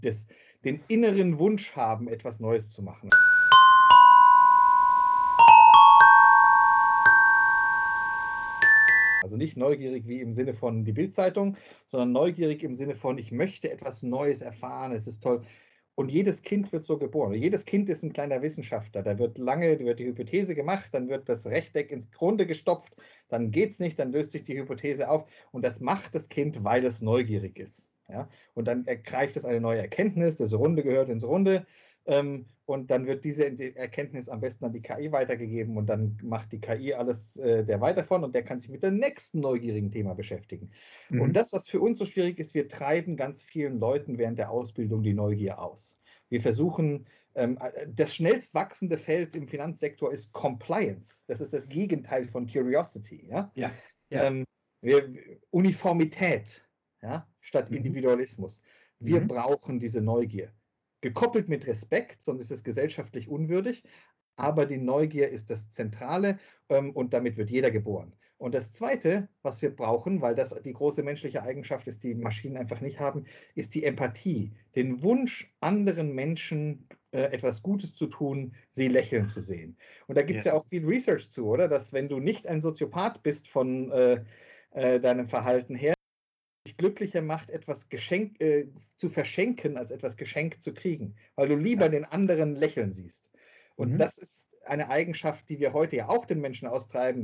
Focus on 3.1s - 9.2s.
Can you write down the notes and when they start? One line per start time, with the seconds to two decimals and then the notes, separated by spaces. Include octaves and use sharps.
3.12 F#6
3.52 C6
3.91 B5
5.39 A#5
5.48 A5
5.74 C#6
6.01 G6
7.06 G6
8.62 A6
8.88 B6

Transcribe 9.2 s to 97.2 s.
Also nicht neugierig wie im Sinne von die Bildzeitung, sondern neugierig im Sinne von, ich möchte etwas Neues erfahren, es ist toll. Und jedes Kind wird so geboren. Jedes Kind ist ein kleiner Wissenschaftler. Da wird lange wird die Hypothese gemacht, dann wird das Rechteck ins Grunde gestopft, dann geht es nicht, dann löst sich die Hypothese auf. Und das macht das Kind, weil es neugierig ist. Ja? Und dann ergreift es eine neue Erkenntnis, das Runde gehört ins Runde. Ähm, und dann wird diese Erkenntnis am besten an die KI weitergegeben und dann macht die KI alles äh, der weiter von und der kann sich mit dem nächsten neugierigen Thema beschäftigen. Mhm. Und das, was für uns so schwierig ist, wir treiben ganz vielen Leuten während der Ausbildung die Neugier aus. Wir versuchen, ähm, äh, das schnellst wachsende Feld im Finanzsektor ist Compliance. Das ist das Gegenteil von Curiosity. Ja? ja, ja. Ähm, wir, Uniformität ja, statt mhm. Individualismus. Wir mhm. brauchen diese Neugier gekoppelt mit Respekt, sonst ist es gesellschaftlich unwürdig. Aber die Neugier ist das Zentrale ähm, und damit wird jeder geboren. Und das Zweite, was wir brauchen, weil das die große menschliche Eigenschaft ist, die Maschinen einfach nicht haben, ist die Empathie. Den Wunsch, anderen Menschen äh, etwas Gutes zu tun, sie lächeln zu sehen. Und da gibt es ja. ja. auch viel Research zu, oder? Dass wenn du nicht ein Soziopath bist von äh, äh, deinem Verhalten her, glücklicher macht, etwas geschenk, äh, zu verschenken, als etwas geschenkt zu kriegen, weil du lieber ja. den anderen lächeln siehst. Und mhm. das ist eine Eigenschaft, die wir heute ja auch den Menschen austreiben.